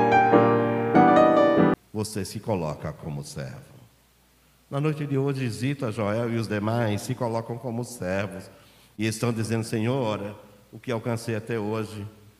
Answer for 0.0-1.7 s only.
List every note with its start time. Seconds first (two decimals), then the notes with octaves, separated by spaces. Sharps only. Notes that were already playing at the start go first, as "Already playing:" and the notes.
Already playing: A#2 G3 A#3 D4 G#5
0.12 G5
0.32 A#2 G3 A#3 D4
0.94 E3 G3 B3 D4 F#5
1.08 D5
1.16 D#5
1.37 D5
1.57 E3 G3 B3 D4